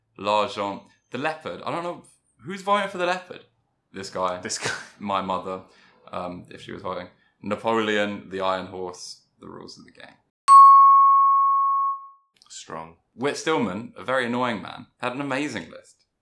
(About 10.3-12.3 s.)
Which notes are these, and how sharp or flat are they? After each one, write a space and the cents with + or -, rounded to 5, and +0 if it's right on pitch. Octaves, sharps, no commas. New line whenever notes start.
C#6 -15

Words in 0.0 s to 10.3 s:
L'Argent, the Leopard. I don't know who's voting for the Leopard. This guy, this guy. my mother, um, if she was voting. Napoleon, the Iron Horse, the Rules of the Game.